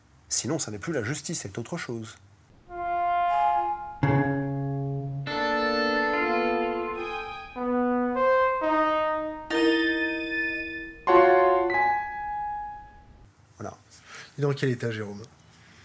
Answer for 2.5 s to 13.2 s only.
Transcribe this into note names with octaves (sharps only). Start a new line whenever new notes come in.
F4
G#5
C#3
A#3 B3 D4 A4
F4
G5 G#5 D#6
B3
C5
D#4
D#4 E4 A#4 A6 D#7 G7
F4 F#4 C#5 F#5 A5 C6
G#5 B6